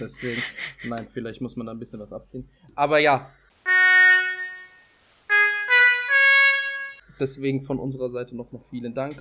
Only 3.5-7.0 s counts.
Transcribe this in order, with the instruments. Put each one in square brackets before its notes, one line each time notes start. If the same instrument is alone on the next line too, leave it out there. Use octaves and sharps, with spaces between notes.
[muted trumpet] F#4
G#4
B4
C#5